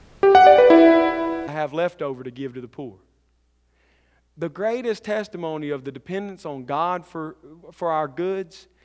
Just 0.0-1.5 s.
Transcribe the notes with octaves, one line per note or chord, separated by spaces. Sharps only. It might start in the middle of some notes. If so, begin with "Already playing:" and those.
G4
F#5
D5
B4
E4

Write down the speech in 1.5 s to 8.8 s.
have leftover to give to the poor. The greatest testimony of the dependence on God for, for our goods